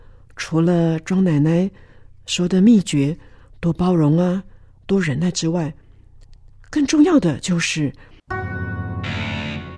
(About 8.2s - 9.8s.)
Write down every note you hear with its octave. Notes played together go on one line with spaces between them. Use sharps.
F#1 F2 G#2 F#4
D2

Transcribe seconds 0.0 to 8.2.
除了庄奶奶说的秘诀——多包容啊，多忍耐之外，更重要的就是